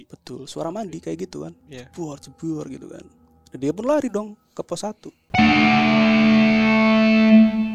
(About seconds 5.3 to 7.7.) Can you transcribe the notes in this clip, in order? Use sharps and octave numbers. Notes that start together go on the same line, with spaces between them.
A3 F#5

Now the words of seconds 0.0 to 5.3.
Betul, suara mandi kayak gitu kan. Iya. Buar jebur gitu kan. Dan dia pun lari dong ke pos satu.